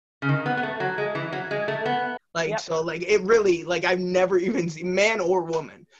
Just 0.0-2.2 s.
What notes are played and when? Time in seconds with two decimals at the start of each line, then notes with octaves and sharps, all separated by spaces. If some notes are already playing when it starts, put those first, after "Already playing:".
0.22 C#3
0.29 D#3
0.46 B3
0.57 B3
0.63 A3
0.80 F#3
0.98 G#3
1.15 E3
1.32 F#3
1.51 G#3
1.68 A3
1.86 B3